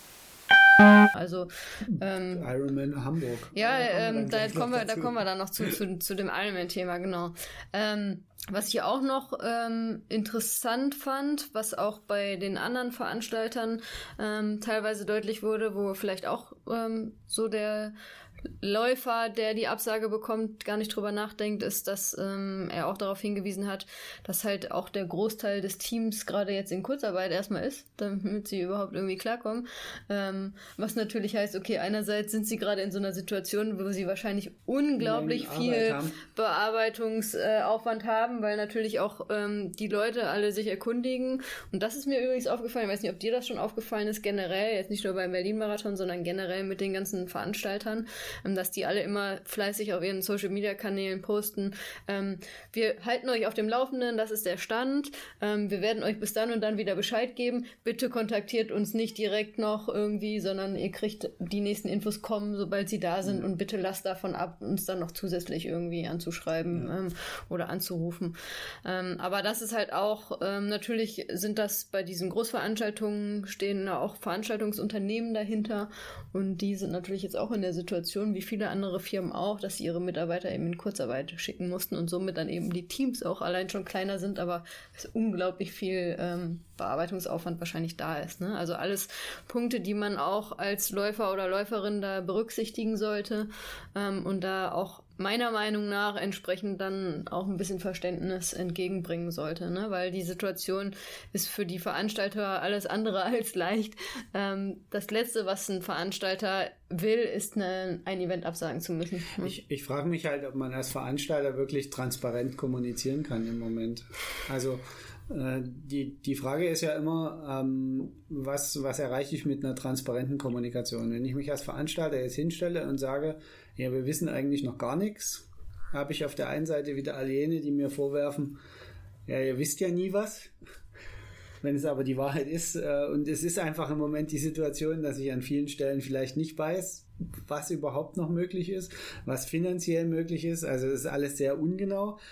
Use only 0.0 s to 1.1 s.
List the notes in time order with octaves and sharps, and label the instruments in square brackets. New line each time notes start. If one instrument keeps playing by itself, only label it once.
[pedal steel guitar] G5
[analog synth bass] G#3